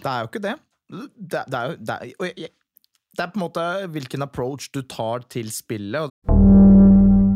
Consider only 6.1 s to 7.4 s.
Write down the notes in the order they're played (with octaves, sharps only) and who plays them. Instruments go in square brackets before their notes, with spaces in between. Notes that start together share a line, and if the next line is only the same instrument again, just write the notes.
[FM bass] D#1 [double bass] G2 G3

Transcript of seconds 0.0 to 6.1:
Det er jo ikke det. Det, det er jo det er, det er på en måte hvilken approach du tar til spillet. og